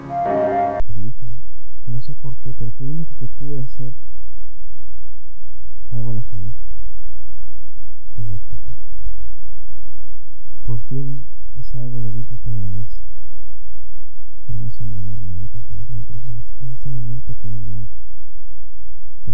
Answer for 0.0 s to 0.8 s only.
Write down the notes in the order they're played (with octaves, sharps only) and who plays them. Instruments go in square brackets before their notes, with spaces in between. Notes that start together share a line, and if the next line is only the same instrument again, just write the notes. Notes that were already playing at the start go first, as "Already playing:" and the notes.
Already playing: [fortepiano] C#2 C#3 F3 C#4
[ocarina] F5
[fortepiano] G#2 G3 C#4 [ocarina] D#5
[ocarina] F5